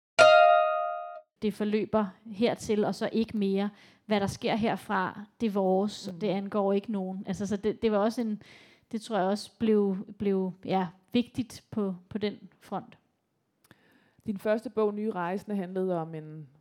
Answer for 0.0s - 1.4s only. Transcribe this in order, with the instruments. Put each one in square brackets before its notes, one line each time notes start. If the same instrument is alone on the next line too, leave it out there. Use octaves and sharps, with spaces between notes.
[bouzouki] D#5 F5